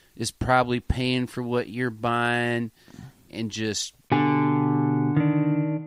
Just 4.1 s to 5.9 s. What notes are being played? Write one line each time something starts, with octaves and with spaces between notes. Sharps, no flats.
B2 D3 G4 G#5
D#3 D4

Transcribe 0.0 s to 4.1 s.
is probably paying for what you're buying, and just